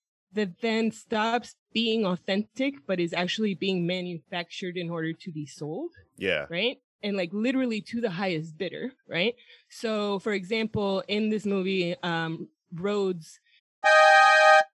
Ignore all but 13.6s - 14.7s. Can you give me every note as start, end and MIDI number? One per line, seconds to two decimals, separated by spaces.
13.85 14.60 75
13.85 14.60 79
13.85 14.60 80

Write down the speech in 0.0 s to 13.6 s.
that then stops being authentic, but is actually being manufactured in order to be sold Yeah. right? And like literally to the highest bidder, right? So, for example, in this movie, um, Rhodes